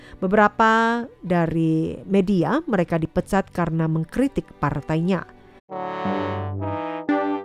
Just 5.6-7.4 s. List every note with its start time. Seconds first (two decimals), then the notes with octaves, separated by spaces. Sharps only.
5.72 A2 D3 F#3
6.05 G2
6.60 E3 D#4
7.09 G2 D4 G4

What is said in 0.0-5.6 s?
Beberapa dari media mereka dipecat karena mengkritik partainya.